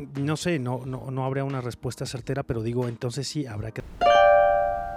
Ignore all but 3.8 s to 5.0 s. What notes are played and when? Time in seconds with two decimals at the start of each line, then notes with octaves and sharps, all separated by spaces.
4.01 F5
4.06 D5
4.10 G6
4.14 G5